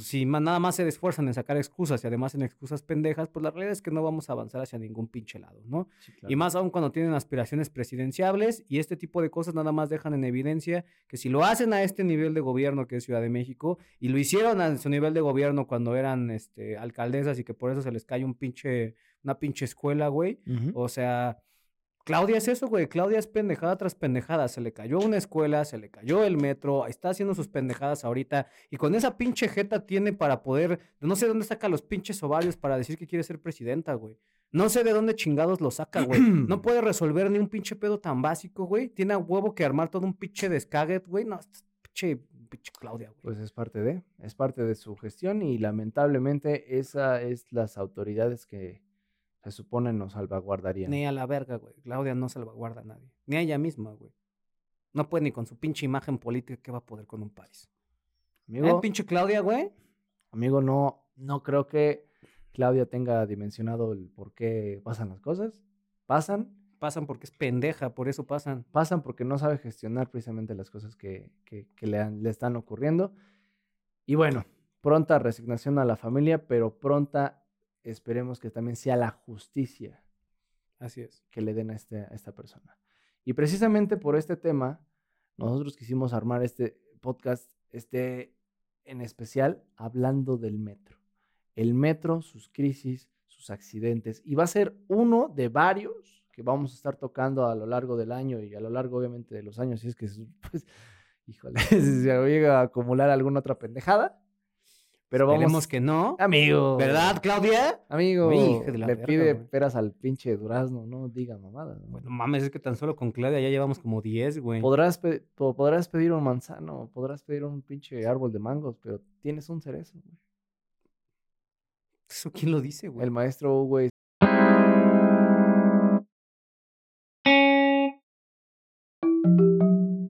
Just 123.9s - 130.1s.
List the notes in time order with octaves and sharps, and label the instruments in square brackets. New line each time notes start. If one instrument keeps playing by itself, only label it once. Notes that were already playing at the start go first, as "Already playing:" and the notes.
[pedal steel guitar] G3 G#3 C4 D#4 E4
[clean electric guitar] C#4
[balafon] E4
F3
G4
F#3